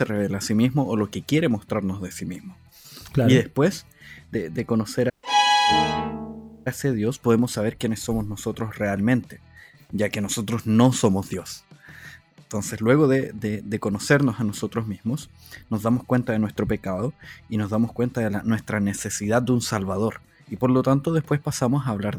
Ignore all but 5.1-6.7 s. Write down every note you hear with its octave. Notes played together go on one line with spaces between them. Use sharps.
G#5 B5
D#2 D#3 A3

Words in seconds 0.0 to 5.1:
revela a sí mismo o lo que quiere mostrarnos de sí mismo. Claro. Y después de, de, conocer